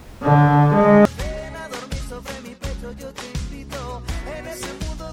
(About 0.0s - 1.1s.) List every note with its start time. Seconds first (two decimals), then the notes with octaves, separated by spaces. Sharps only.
0.22 D3
0.74 G#3